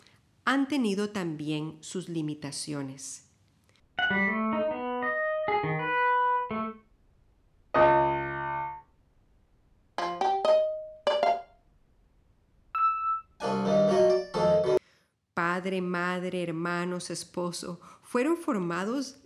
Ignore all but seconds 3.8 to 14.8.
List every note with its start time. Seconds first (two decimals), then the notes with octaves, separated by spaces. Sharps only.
3.99 F#5
4.10 G3
4.27 A3
4.53 D#4
4.71 B3
5.03 D#5
5.48 G#4
5.63 D#3
5.79 B4
6.51 A3
7.74 C#2 D#5
9.98 F3
10.21 G4
10.45 D#5
11.07 D5
11.23 F5
12.75 E6
13.40 C2 A#3 D4 G#5
13.65 E2 G2 D#3
13.88 A#2 F#3 A#3 C#5 D#5
14.10 D5
14.34 F2 D#3 G#3 A4
14.64 B2 D3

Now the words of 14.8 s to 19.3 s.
Padre, madre, hermanos, esposo fueron formados